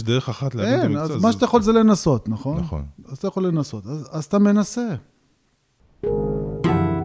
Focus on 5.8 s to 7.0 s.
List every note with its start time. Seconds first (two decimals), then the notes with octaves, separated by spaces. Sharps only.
6.04 G#1 C#3 G#4 A#4
6.64 C2 F#2 D3 E3 F3 E4 G4 F#5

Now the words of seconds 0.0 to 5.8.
דרך אחת להבין את אין, המקצוע? אז מה זה- שאתה יכול זה לנסות, נכון? נכון. אז אתה יכול לנסות. אז, אז אתה מנסה.